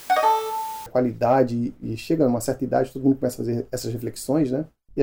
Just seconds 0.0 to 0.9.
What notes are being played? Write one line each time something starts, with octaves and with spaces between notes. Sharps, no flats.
F#5
D#5
A4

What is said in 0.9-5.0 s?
qualidade e, e chega numa certa idade, todo mundo começa a fazer essas reflexões, né? E